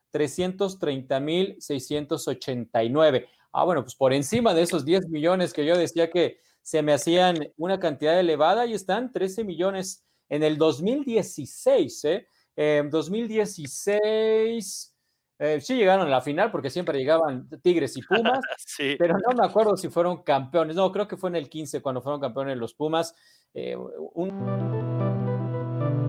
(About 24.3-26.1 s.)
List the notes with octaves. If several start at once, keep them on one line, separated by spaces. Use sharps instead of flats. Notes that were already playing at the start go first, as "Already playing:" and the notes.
Already playing: G3
B2
D5
E4
A4
B2
G3 D5
B2
B4
E4
B4
B2
D3 D5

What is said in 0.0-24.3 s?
330 mil 689. Ah, bueno, pues por encima de esos 10 millones que yo decía que se me hacían una cantidad elevada, y están 13 millones en el 2016, ¿eh? En 2016, eh, sí llegaron a la final porque siempre llegaban Tigres y Pumas, Sí. pero no me acuerdo si fueron campeones. No, creo que fue en el 15 cuando fueron campeones los Pumas. eh, un-